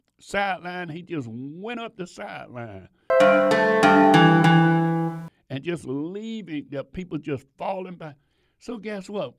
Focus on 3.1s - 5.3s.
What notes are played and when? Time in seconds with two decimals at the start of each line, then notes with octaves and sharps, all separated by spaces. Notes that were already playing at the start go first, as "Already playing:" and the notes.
Already playing: C5 E5
3.20 G2
3.51 A3
3.83 G2
4.14 E3
4.44 E3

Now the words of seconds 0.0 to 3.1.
sideline. He just went up the sideline